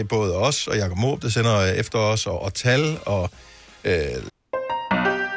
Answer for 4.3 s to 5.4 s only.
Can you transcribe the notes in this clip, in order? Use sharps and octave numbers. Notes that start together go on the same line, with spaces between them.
C5
A#5
B1
G4